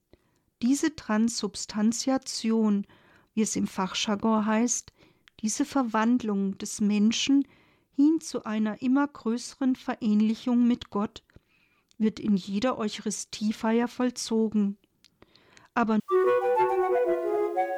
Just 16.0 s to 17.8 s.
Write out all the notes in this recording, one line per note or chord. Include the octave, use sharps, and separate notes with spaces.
F#4 D6
B4 C#6
B4 G5
F#4 A5
G5
F#4
F#5
B4 F5
F4 E5
G#4
F5
F4
C#5 F#5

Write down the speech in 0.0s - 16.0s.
Diese Transubstantiation, wie es im Fachjargon heißt, diese Verwandlung des Menschen hin zu einer immer größeren Verähnlichung mit Gott, wird in jeder Eucharistiefeier vollzogen, aber